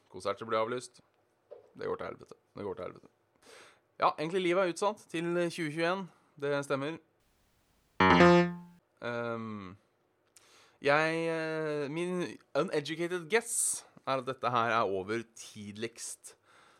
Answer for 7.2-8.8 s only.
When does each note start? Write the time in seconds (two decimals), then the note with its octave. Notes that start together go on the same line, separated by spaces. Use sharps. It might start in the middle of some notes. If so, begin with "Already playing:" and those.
8.00 F#2
8.10 F2
8.20 F3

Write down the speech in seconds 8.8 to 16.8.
Um, jeg Min uneducated guess er at dette her er over tidligst